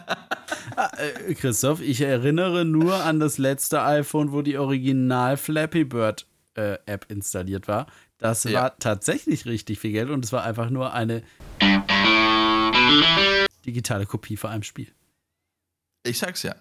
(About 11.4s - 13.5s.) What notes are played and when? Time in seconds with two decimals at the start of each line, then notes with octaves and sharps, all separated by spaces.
11.62 G2
11.90 G2
12.04 A2
12.74 B2
12.88 D3
13.02 E3
13.17 G3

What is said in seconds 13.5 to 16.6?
digitale Kopie von einem Spiel. Ich sag's ja.